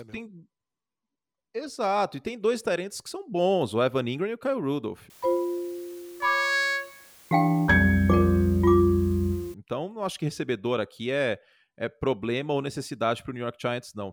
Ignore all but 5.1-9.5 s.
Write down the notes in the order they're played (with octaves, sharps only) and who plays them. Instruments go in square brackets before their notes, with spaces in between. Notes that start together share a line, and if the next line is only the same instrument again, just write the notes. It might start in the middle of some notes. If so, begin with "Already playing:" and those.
[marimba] F4 C5 B5
[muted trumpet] C#5 [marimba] B5 D6
[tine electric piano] E3 D4 [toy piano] G4 F5 G5
[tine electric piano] B1 F2 G3 [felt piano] G6 G#6 C#7
[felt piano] F3 [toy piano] A#4 D5 D6
[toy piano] F4 D6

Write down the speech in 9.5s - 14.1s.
Então, não acho que recebedor aqui é, é problema ou necessidade para o New York Giants, não.